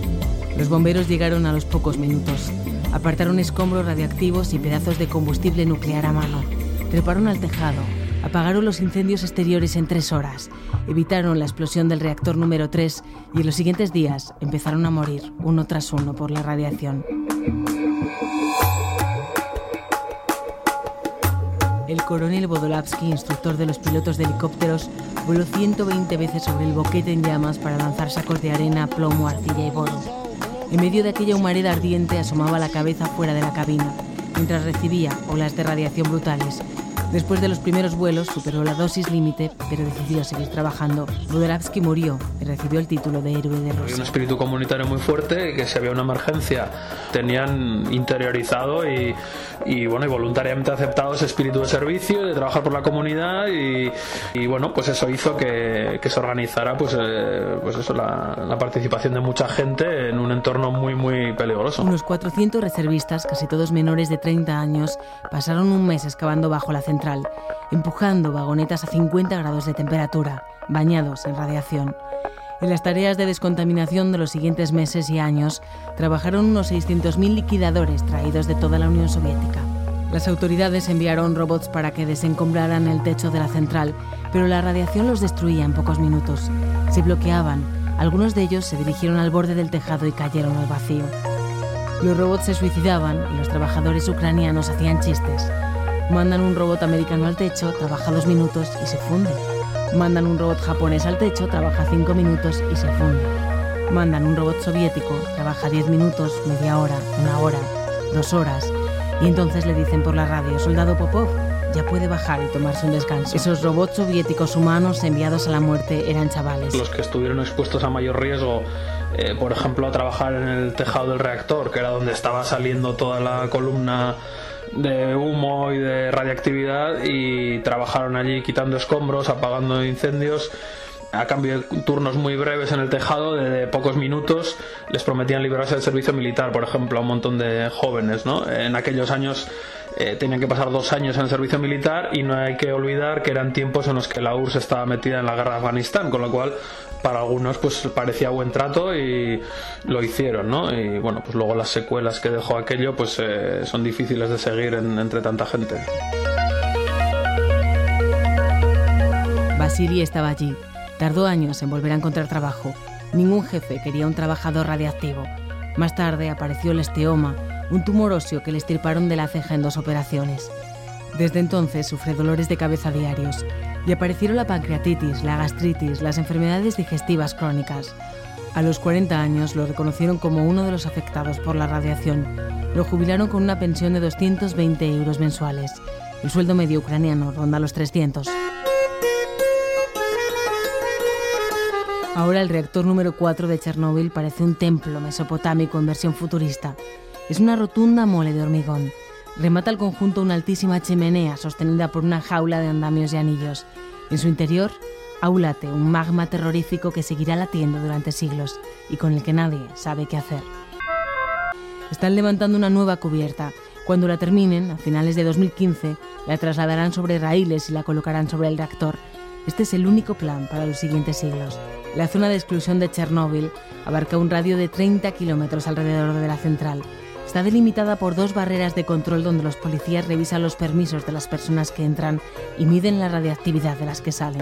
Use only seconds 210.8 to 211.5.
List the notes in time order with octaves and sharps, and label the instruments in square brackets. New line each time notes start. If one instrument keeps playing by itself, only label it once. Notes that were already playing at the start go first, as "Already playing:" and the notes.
Already playing: [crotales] C#6 G6 C7 F7
[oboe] E5
C#5
C5
E5
F5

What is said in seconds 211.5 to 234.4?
Están levantando una nueva cubierta. Cuando la terminen, a finales de 2015, la trasladarán sobre raíles y la colocarán sobre el reactor. Este es el único plan para los siguientes siglos. La zona de exclusión de Chernóbil abarca un radio de 30 kilómetros alrededor de la central. Está delimitada por dos barreras de control donde los policías revisan los permisos de las personas que entran y miden la radiactividad de las que salen.